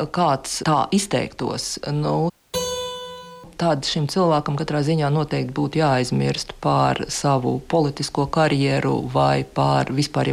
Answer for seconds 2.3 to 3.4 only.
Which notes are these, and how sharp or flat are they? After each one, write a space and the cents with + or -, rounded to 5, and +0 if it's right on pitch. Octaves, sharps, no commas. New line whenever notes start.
B4 +15